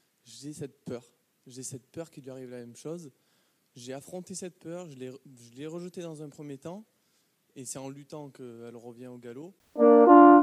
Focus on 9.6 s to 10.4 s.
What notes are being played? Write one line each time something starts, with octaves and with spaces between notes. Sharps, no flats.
A#3 D4
D4 F4